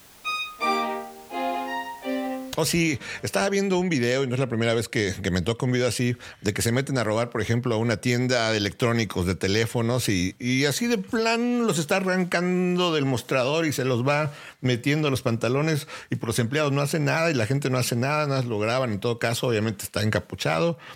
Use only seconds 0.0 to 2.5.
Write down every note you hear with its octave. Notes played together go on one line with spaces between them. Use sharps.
D#6
A#3 D#4 G4 D6
C4 F4 G#4
A#5
C4 G4 D5